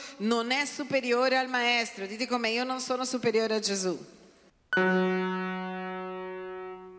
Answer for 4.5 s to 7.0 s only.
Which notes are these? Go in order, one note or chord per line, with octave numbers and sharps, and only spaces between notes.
F#3 F#6